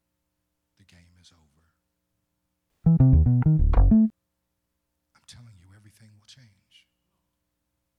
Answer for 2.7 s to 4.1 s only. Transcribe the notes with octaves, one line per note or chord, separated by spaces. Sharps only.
E3
C3
D#2
B2
D#3
D1
F#1
A3